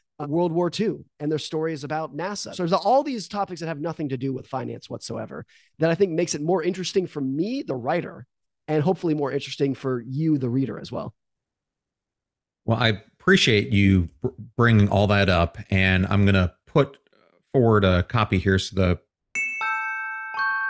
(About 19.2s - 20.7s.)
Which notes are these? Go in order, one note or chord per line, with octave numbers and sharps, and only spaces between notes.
C#7 E7
A5 E6 G6
A5 C#6 G6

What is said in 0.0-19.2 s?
World War II and their stories about NASA. So there's all these topics that have nothing to do with finance whatsoever that I think makes it more interesting for me, the writer, and hopefully more interesting for you, the reader, as well. Well, I appreciate you bringing all that up. And I'm going to put forward a copy here so the